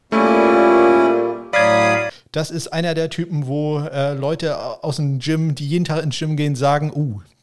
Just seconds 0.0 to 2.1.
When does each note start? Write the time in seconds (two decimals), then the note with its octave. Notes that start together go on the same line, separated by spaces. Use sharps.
0.12 A#2 G3 A3 A#3 C#4 E4
1.53 A2 F#3 D5 F5 B5 D#6 G#6